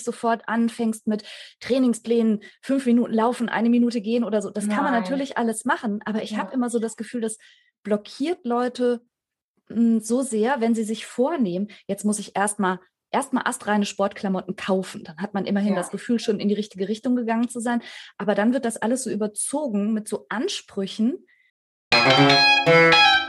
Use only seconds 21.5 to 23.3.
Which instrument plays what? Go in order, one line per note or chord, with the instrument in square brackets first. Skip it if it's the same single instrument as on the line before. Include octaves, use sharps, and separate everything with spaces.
[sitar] A#2 [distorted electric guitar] G#5
[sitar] C3
[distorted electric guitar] G5
[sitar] C#3
[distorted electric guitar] G#5
[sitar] E3
[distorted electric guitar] G#5
G5